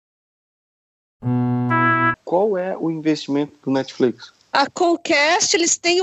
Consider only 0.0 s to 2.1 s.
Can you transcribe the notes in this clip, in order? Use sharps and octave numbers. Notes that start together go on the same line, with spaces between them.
B2
E4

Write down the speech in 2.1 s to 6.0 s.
qual é o investimento do Netflix? A Comcast, eles têm